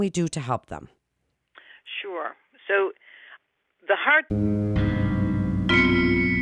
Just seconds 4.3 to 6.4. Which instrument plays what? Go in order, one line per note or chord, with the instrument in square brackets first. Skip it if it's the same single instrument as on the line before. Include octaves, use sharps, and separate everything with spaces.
[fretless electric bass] G#2
[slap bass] B1 G2 C3
[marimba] B3 C4 F4 [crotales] B6 C#7